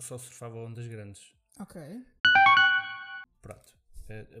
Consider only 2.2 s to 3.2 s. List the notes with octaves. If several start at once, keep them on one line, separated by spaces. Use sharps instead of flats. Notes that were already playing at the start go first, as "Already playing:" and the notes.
F#6
G5
C#6
F#6